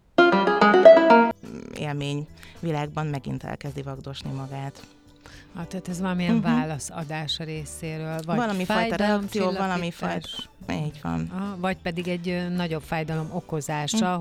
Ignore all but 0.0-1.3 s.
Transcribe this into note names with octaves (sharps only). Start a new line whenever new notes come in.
F4
G3
G#4
G#3
F#4
E5
E4
A#3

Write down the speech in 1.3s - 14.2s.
élmény világban megint elkezdi vagdosni magát. Ah, tehát ez valamilyen uh-huh. válaszadás a részéről, vagy valami fajta reakció, valami fajta, így van. Ah, vagy pedig egy nagyobb fájdalom okozása, uh-huh.